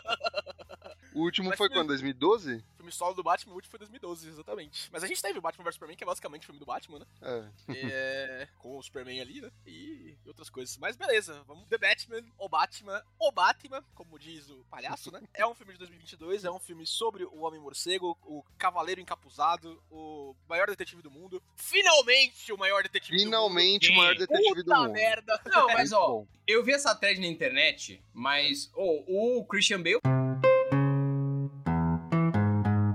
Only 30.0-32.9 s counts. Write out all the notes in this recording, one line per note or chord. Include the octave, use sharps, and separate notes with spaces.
C3
C5
C#3
E2
E3
G#2
G#2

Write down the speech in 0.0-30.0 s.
O último Mas foi quando? 2012? o filme solo do Batman, o último foi 2012, exatamente. Mas a gente teve o Batman vs Superman, que é basicamente o filme do Batman, né? É. É, com o Superman ali, né? E outras coisas. Mas beleza, vamos. The Batman, o Batman, o Batman, como diz o palhaço, né? É um filme de 2022, é um filme sobre o Homem-Morcego, o Cavaleiro Encapuzado, o maior detetive do mundo. Finalmente o maior detetive Finalmente Sim. o maior do mundo. detetive do Puta mundo. merda. Não, mas Muito ó, eu vi essa thread na internet, mas ô, o Christian Bale